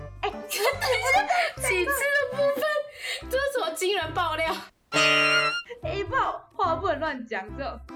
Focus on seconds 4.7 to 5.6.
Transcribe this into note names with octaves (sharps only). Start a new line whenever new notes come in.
D3 D#5 F6